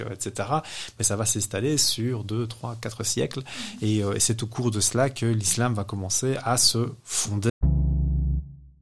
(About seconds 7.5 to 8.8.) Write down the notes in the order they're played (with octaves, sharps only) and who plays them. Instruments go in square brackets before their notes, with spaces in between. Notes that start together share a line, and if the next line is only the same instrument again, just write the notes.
[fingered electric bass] C2 C#3 E3